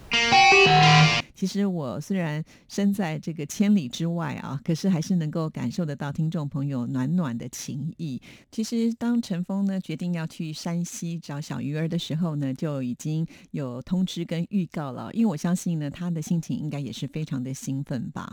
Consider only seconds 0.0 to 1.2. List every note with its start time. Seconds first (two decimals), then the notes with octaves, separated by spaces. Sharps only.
0.13 A#3
0.32 F#4 G5
0.52 G4
0.66 D#3 F#5
0.83 F4 D5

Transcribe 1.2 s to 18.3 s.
其实我虽然身在这个千里之外啊，可是还是能够感受得到听众朋友暖暖的情谊。其实当陈峰呢决定要去山西找小鱼儿的时候呢，就已经有通知跟。预告了，因为我相信呢，他的心情应该也是非常的兴奋吧。